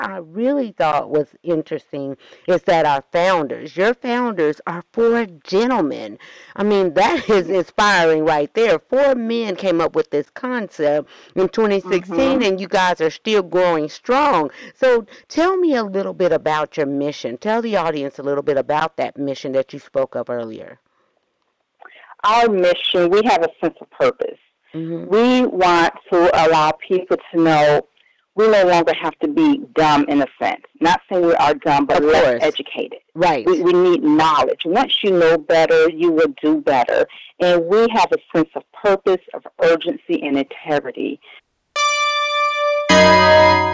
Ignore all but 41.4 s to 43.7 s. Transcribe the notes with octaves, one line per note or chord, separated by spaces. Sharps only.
D5 D6
F#2 D#4 D#5 B5 G#6 C7